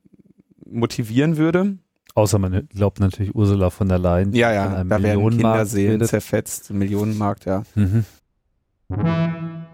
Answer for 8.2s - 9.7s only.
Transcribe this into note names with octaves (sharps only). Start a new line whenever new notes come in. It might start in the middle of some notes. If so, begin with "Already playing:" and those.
F#2
G#2
E3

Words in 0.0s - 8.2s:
motivieren würde. Außer man glaubt natürlich Ursula von der Leyen. Ja, ja, da werden Kinderseelen zerfetzt, Millionenmarkt, ja. Mhm.